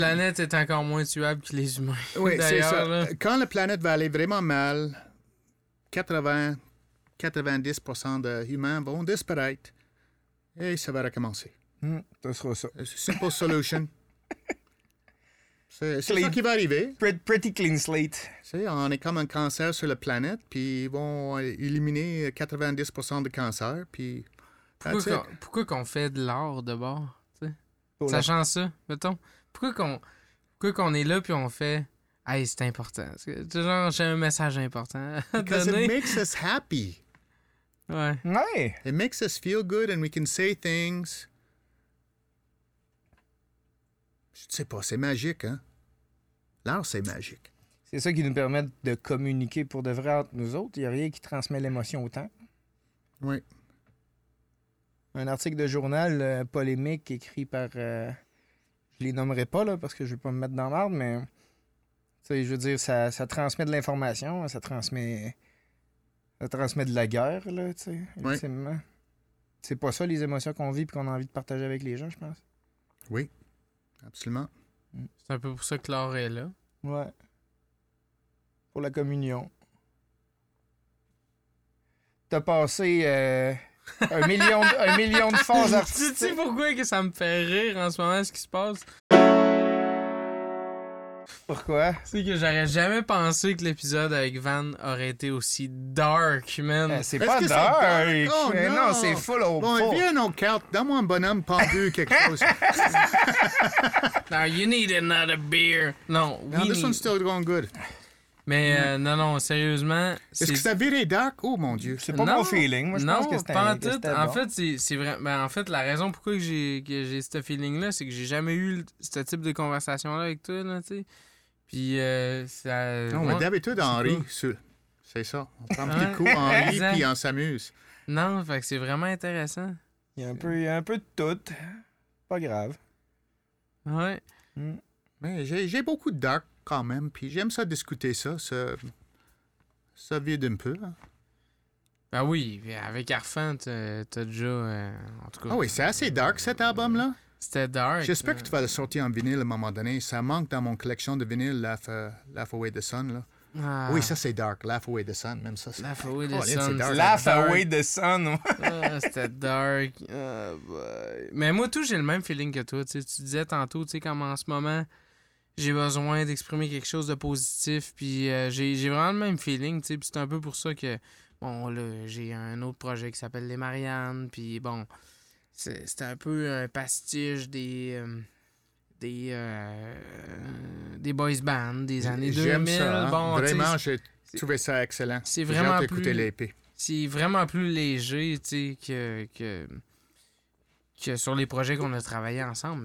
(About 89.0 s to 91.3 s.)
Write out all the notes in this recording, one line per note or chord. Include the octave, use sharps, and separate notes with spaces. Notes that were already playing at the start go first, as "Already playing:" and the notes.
F#3 A3 C#4 E4 F#4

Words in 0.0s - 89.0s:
planète est encore moins tuable que les humains. Oui, c'est D'ailleurs, ça. là. Quand la planète va aller vraiment mal, 80, 90% des humains vont disparaître. Et ça va recommencer. Hmm, ça sera ça. C'est Simple solution. C'est ça qui va arriver. Pretty, clean slate. C'est, on est comme un cancer sur la planète, puis ils vont éliminer 90% de cancer, puis... Pourquoi qu'on, qu'on fait de l'art de bord? Sachant ça, mettons. Pourquoi qu'on, pourquoi qu'on est là puis on fait Hey, c'est important. Genre, j'ai un message important à Because it makes us happy. Ouais. Ouais. It makes us feel good and we can say things. Je sais pas, c'est magique, hein? L'art, c'est magique. C'est ça qui nous permet de communiquer pour de vrai entre nous autres. Il n'y a rien qui transmet l'émotion autant. Oui. Un article de journal euh, polémique écrit par. euh, je les nommerai pas là parce que je vais pas me mettre dans l'ordre, mais. Tu sais, je veux dire, ça, ça transmet de l'information, ça transmet. Ça transmet de la guerre, là, tu sais. C'est pas ça les émotions qu'on vit et qu'on a envie de partager avec les gens, je pense. Oui, absolument. C'est un peu pour ça que l'art est là. Ouais. Pour la communion. t'as passé euh, un, million de, un million de phases Tu artistiques. sais pourquoi que ça me fait rire en ce moment ce qui se passe?